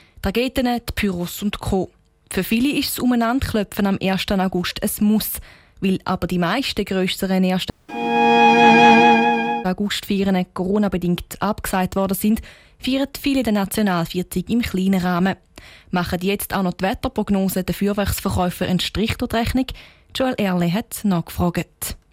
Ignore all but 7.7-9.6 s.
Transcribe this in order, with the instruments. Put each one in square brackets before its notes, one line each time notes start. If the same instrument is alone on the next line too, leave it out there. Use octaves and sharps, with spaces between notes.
[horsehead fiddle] A#3 G#5